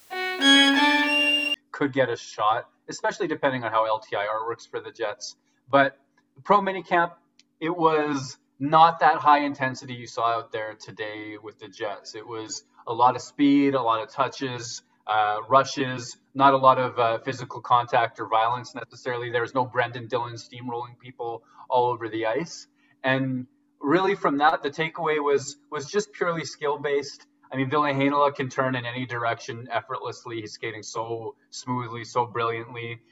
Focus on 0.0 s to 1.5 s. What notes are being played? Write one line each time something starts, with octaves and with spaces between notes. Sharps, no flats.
F#4
C#4 G#6
D4 A5
F7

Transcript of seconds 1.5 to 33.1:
could get a shot, especially depending on how LTIR works for the Jets. But pro minicamp, it was not that high intensity you saw out there today with the Jets. It was a lot of speed, a lot of touches, uh, rushes, not a lot of uh, physical contact or violence necessarily. There was no Brendan Dillon steamrolling people all over the ice. And really from that, the takeaway was was just purely skill based. I mean, Ville Heinola can turn in any direction effortlessly. He's skating so smoothly, so brilliantly.